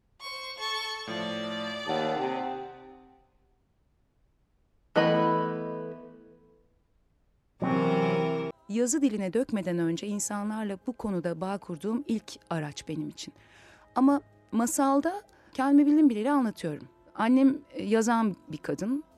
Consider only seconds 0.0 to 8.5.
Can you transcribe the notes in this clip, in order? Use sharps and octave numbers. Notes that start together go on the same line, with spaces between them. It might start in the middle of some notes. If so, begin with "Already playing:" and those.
C5 C#6
A4 C#6
A2 F3 D5
D#2 F#5 A5 D#6
C3
E3 A3 B3 D#5 B5
C3 E3 F#3 C4 C#4 A#4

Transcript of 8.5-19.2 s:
yazı diline dökmeden önce insanlarla bu konuda bağ kurduğum ilk araç benim için. Ama masalda kendimi bildim bileli anlatıyorum. Annem e, yazan bir kadın